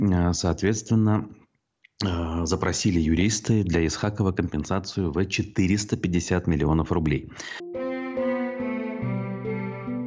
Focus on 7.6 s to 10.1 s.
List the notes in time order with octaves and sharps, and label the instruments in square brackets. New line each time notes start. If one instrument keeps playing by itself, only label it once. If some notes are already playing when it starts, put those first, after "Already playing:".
Already playing: [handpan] F4
[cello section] C4 [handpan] C5
[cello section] B3 [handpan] C5
[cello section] A3 [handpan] B3
[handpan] B2 [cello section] G3
[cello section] G3 [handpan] A4
[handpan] B3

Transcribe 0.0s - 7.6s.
а, соответственно, а, запросили юристы для Исхакова компенсацию в 450 миллионов рублей.